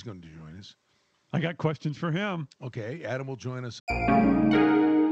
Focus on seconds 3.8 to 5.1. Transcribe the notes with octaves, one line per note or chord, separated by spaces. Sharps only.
A#1 F5 D7 D#7
C#3 G3 A3 C#4
D#4
G#4 A#4 F#5
D#4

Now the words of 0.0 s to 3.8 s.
going to join us. I got questions for him. Okay. Adam will join us